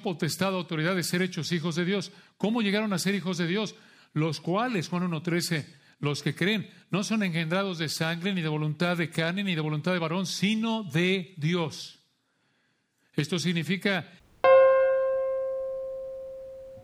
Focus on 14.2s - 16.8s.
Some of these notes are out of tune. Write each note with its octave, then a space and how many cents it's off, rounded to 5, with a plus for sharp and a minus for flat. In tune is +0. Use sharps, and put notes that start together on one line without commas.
C5 +20 F#5 -40